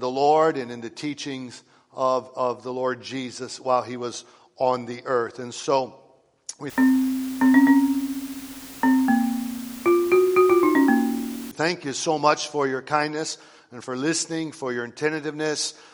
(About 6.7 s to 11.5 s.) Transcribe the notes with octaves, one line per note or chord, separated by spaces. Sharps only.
C4
C4
C#4
C#4
C4
A#3
F4
F#4
F#4
F4
D#4
C#4
A#3